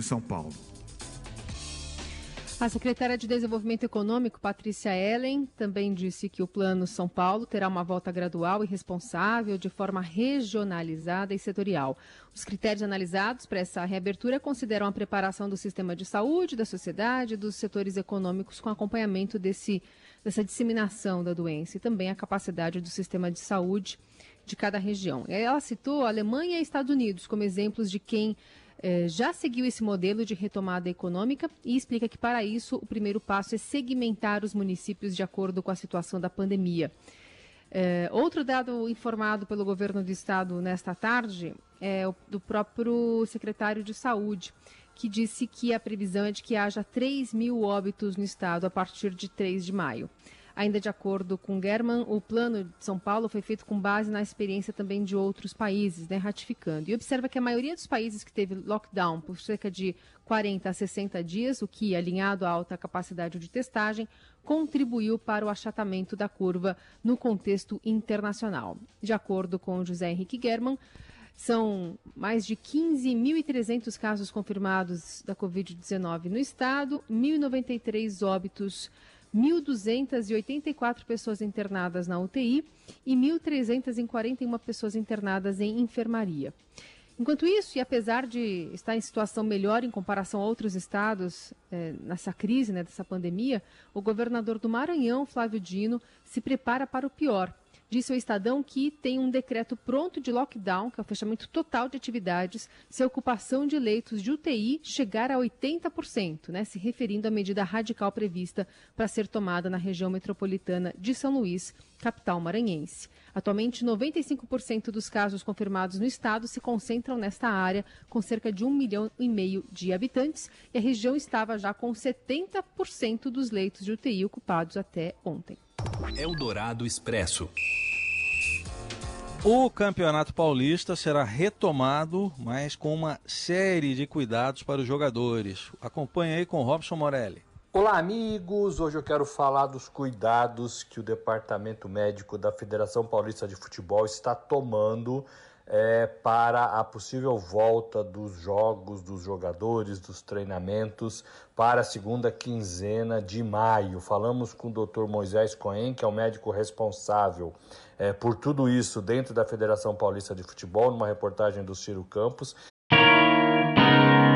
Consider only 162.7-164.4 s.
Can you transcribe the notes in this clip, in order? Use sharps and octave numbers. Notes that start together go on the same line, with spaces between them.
D#3 A#3 E4 A#4 C#5
C#3 G#3 B3 D#4 A#4